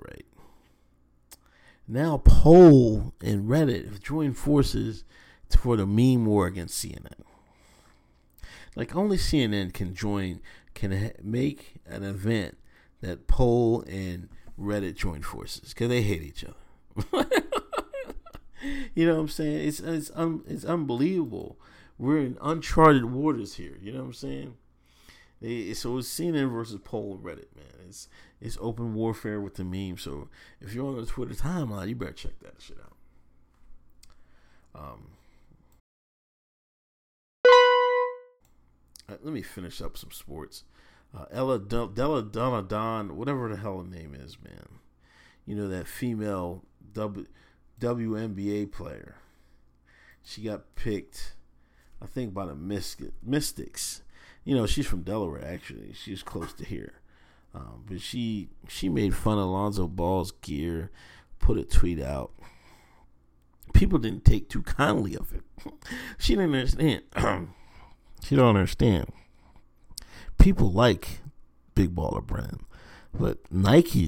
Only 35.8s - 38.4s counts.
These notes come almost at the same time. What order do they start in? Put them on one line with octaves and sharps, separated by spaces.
B4 C6 B5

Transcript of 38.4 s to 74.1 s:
uh, let me finish up some sports. Uh, Ella Della Donna Don, whatever the hell her name is, man. You know that female w, WNBA player she got picked, I think, by the Mystics. You know, she's from Delaware. Actually, she's close to here. Um, but she she made fun of Lonzo Ball's gear, put a tweet out. People didn't take too kindly of it. she didn't understand. she don't understand. People like Big Baller Brand, but Nike